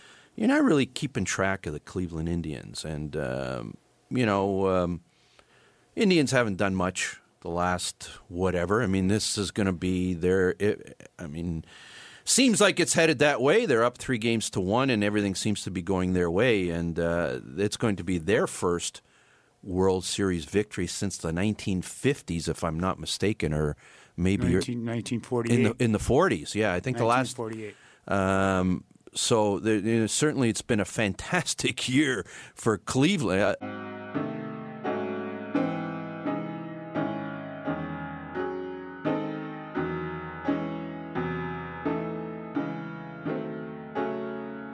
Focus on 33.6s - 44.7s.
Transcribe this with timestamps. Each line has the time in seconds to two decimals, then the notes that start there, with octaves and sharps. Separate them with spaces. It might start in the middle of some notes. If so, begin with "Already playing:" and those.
Already playing: G#2 F#3 C4 F#4
34.14 C3 D#3 A3
34.84 G#2 F#3 A3 C#4 F#4
35.54 G#2 E3 C4
36.24 C3 E3 G#3 D#4
36.95 G#2 D#3 G#3 C#4 E4
37.65 E2 D#3 G#3 C#4
38.35 F#3 C#4 G#4
39.05 D#3 G#3 C4 D#4 A4
39.75 E2 D#3 F#3
40.45 E3 G#3 C#4
41.15 E2 C3 F#3
41.85 E3 A3 D#4 A4
42.55 C#3 E3 G#3
43.25 D#3 F#3 A3 C4
43.95 C#3 F#3 A3 C#4 G#4